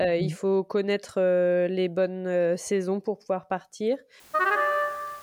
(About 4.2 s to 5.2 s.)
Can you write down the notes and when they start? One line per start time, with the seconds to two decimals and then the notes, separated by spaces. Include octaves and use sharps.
4.34 D#5
4.40 F#4
4.45 G4
4.51 G#4
4.56 D5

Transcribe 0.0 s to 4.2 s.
il mmh. faut connaître les bonnes saisons pour pouvoir partir.